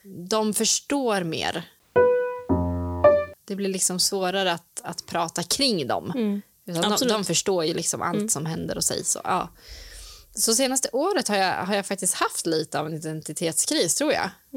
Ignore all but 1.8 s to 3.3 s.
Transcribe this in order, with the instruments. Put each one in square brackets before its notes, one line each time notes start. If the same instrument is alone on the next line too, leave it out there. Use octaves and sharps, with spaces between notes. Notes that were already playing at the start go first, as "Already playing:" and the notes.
[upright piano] B4
F2
D5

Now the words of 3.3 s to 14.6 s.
Det blir liksom svårare att, att prata kring dem. Utan de, de förstår ju liksom allt som händer och sägs. Så, ja. Så senaste året har jag, har jag faktiskt haft lite av en identitetskris, tror jag.